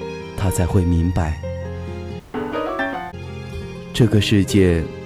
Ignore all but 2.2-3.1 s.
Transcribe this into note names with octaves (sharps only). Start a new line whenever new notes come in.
E2 G2 D3 B3 G#4 A4
D4 D#4 A#4 B4 C#5 D#5
E4 F#4 C#5 D6
F#2 C#4 E5 G5 G6 A6
F3 F#5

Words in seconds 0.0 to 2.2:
他才会明白。